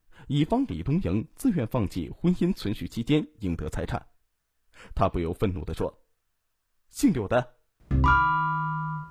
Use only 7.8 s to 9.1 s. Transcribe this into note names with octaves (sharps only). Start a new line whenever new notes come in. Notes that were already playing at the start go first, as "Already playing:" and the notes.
C2
D#3 B5 D6 F6